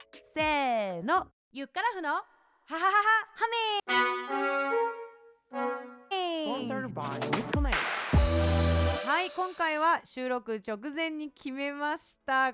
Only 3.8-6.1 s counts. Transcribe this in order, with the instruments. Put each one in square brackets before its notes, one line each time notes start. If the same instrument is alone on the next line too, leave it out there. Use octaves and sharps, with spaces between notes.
[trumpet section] B3 [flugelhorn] F#4
[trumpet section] C#4 [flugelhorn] G4
[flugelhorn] A#4
[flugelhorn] B3 [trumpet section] C#4